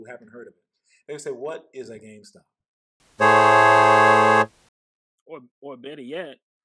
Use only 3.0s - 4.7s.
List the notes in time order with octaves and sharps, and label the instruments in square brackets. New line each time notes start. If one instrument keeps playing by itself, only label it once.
[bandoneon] A2 A3 G#4 C5 C#5